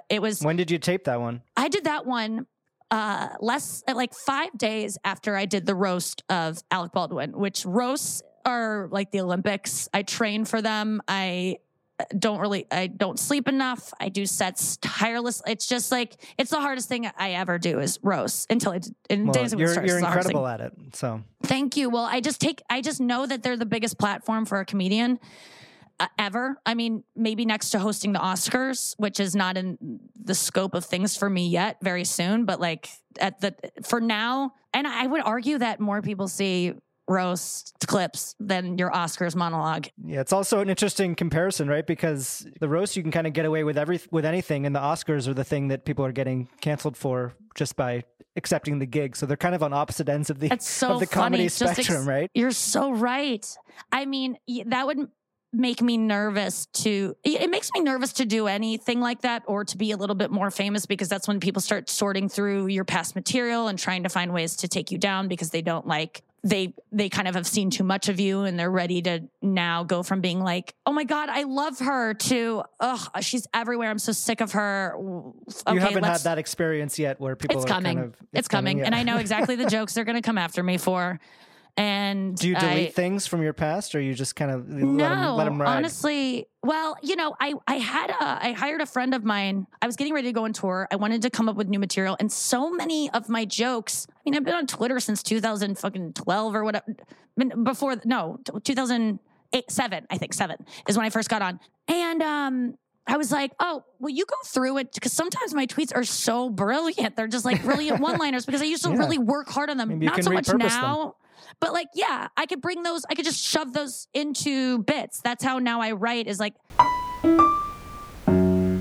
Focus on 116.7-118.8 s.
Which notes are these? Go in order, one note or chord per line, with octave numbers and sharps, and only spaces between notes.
B5
E4
D6
F#2